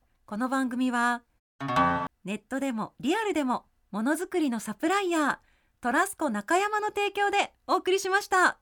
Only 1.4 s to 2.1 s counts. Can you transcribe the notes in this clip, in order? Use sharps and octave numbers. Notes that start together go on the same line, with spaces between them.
C#3
B2
F2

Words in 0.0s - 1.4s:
この番組は